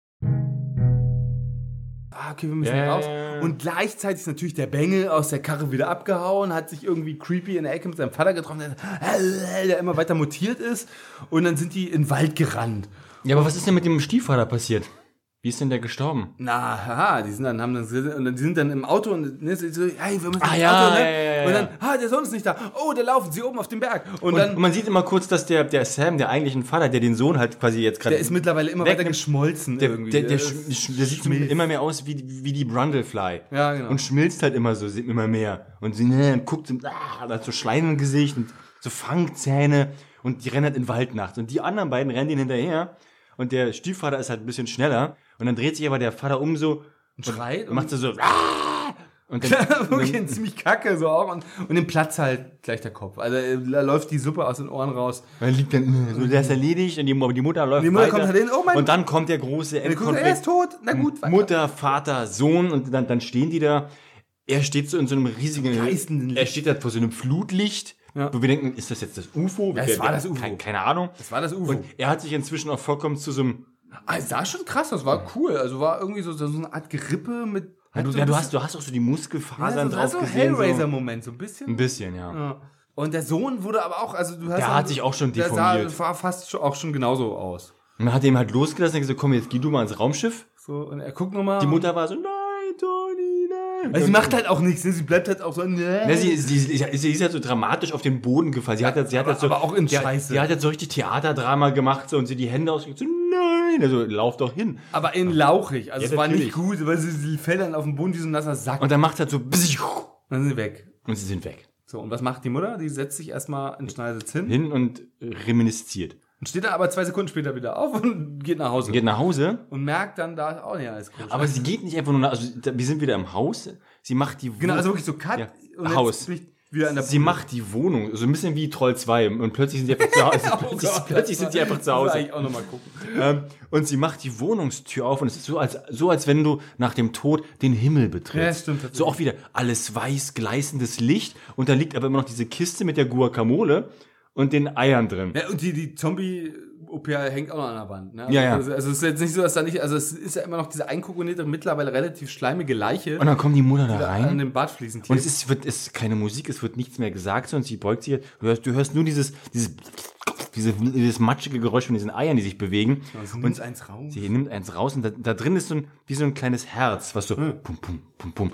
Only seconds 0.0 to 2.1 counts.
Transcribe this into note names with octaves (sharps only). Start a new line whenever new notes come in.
C3 D#3 G#3
F1 B2 G#3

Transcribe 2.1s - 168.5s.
ah, okay, wir müssen hier raus. Und gleichzeitig ist natürlich der Bengel aus der Karre wieder abgehauen, hat sich irgendwie creepy in der Ecke mit seinem Vater getroffen, der, der immer weiter mutiert ist. Und dann sind die in den Wald gerannt. Ja, aber was ist denn mit dem Stiefvater passiert? Wie ist denn der gestorben? Na, haha, die sind dann, haben dann, und dann, die sind dann im Auto und ne, so, hey, wir müssen Ah, ja, Auto, ne? ja, ja, ja, Und dann, ja. ah, der Sohn ist nicht da. Oh, da laufen sie oben auf dem Berg. Und, Und, dann, und man sieht immer kurz, dass der, der Sam, der eigentliche Vater, der den Sohn halt quasi jetzt gerade. der ist mittlerweile immer weiter geschmolzen der, irgendwie. der, der, sch- der sieht immer mehr aus wie, wie die Brundlefly. Ja, genau. Und schmilzt halt immer so, sieht immer mehr. Und sie ne, guckt, ah, hat so Schleim im Gesicht und so Fangzähne. Und die rennen halt in den Wald nachts. Und die anderen beiden rennen ihnen hinterher. Und der Stiefvater ist halt ein bisschen schneller. Und dann dreht sich aber der Vater um so. Und schreit Und macht so so. ah! Und dann, okay, ziemlich kacke so auch und, und dem Platz halt gleich der Kopf. Also äh, da läuft die Suppe aus den Ohren raus. dann liegt dann, so, der ist erledigt und die, die Mutter läuft Die Mutter weiter. kommt halt hin, oh mein- Und dann kommt der große Endkonflikt. er ist tot. Na gut, weiter. Mutter, Vater, Sohn und dann, dann stehen die da. Er steht so in so einem riesigen, Licht. er steht da vor so einem Flutlicht, Ja. wo wir denken, ist das jetzt das UFO? Ja, es war das UFO. Keine, keine Ahnung. Das war das UFO. Und er hat sich inzwischen auch vollkommen zu so einem, Ah, es sah schon krass, das war cool. Also war irgendwie so, so eine Art Gerippe mit. ja, du, so ja, ein du hast, du hast auch so die Muskelfasern ja, drauf so gesehen. So. Hellraiser-Moment, so ein bisschen. Ein bisschen, ja. Ja. Und der Sohn wurde aber auch, also du hast Der dann- hat sich auch schon Der sah deformiert. fast schon, auch schon genauso aus. Und dann hat er ihm halt losgelassen und gesagt, komm, jetzt geh du mal ins Raumschiff. So, und er guckt nochmal. Die Mutter war so, nein, Toni, nein. Also sie macht halt auch nichts, ne? sie bleibt halt auch so, ne. Ne, sie, sie, sie, sie ist halt so dramatisch auf den Boden gefallen. Sie hat, halt- sie hat aber- halt so, aber auch in die, Scheiße. Die hat jetzt so richtig Theaterdrama gemacht so, und sie die Hände ausgestreckt, so, nein, also lauf doch hin. aber in lauchig. Also Ja, es war nicht gut, weil sie, sie fällt dann auf den Boden wie so ein nasser Sack. Und dann macht halt so, dann sind sie weg. und sie sind weg. So, und was macht die Mutter? Die setzt sich erstmal in Schneidersitz hin Hin und reminisziert. Und steht dann aber zwei Sekunden später wieder auf und geht nach Hause. Geht nach Hause, und merkt dann, da ist auch nicht alles komisch. aber sie geht nicht einfach nur nach, also da- wir sind wieder im Haus, sie macht die genau, Wo- also wirklich so Cut Ja, und Haus. ich wieder an der Sie macht die Wohnung, so ein bisschen wie Troll 2 und plötzlich sind sie einfach zu Hause. Oh plötzlich, Gott, plötzlich sind sie einfach zu Hause. eigentlich auch nochmal gucken. Ähm, und sie macht die Wohnungstür auf und es ist so, als, so, als wenn du nach dem Tod den Himmel betrittst. Ja, stimmt. So auch wieder alles weiß, gleißendes Licht und da liegt aber immer noch diese Kiste mit der Guacamole und den Eiern drin. Ja, und die, die Zombie-OP hängt auch noch an der Wand. Ne? Ja, ja. Also, also es ist jetzt nicht so, dass da nicht, also es ist ja immer noch diese einkokonierte, mittlerweile relativ schleimige Leiche Und dann kommt die Mutter da an rein den Bartfliesen und es ist, wird, es ist keine Musik, es wird nichts mehr gesagt, sondern sie beugt sich, du hörst, du hörst nur dieses, dieses, diese, dieses matschige Geräusch von diesen Eiern, die sich bewegen. und und eins raus. sie nimmt eins raus und da, da drin ist so ein, wie so ein kleines Herz, was so, pum, pum, pum, pum.